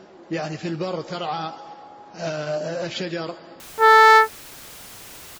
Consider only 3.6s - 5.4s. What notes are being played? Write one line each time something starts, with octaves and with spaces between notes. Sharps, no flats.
A4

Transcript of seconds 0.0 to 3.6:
يعني في البر ترعى آه، الشجر